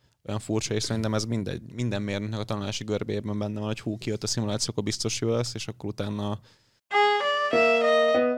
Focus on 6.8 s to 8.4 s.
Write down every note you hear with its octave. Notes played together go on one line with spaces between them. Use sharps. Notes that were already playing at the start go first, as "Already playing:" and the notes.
G#4
D5
A#3 E5
D#5
B3